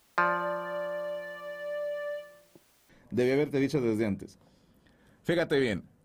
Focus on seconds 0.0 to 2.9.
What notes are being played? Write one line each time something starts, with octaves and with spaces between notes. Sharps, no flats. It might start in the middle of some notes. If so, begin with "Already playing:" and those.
F3 D5